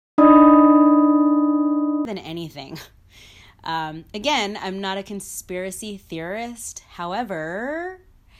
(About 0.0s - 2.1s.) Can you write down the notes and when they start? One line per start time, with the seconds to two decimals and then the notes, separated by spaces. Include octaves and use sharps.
0.18 D4 D#4 D5 D#5 B5 D#6